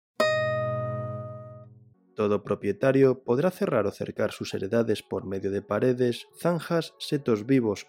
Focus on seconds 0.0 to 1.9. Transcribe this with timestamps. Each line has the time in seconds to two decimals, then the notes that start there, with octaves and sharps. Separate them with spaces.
0.20 G#2 B2 D#5